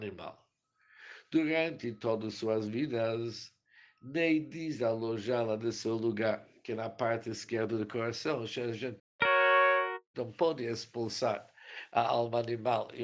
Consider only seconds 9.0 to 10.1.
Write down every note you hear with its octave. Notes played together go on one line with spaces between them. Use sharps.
F#4 A#4 C#5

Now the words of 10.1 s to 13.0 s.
não pode expulsar a alma animal e